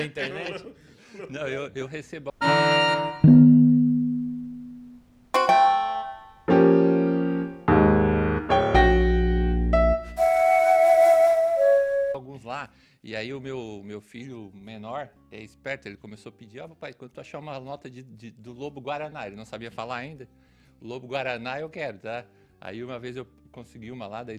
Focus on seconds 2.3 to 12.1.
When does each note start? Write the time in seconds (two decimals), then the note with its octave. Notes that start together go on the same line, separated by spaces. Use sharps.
2.42 D3 E3 A#5 F6
3.24 D#3 B3
5.34 C4 F#4
5.49 A3 G5
6.48 F3 A#3 C#4 G4
7.68 D#2 G#2
8.49 D1 C#5 G5
8.74 A#1 F#4 G5 A#6
9.73 E5
10.18 E5 F#5
11.57 C#5